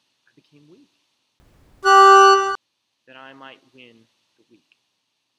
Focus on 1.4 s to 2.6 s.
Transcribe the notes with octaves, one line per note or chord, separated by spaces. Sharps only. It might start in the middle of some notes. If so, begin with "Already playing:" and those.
G4 F#6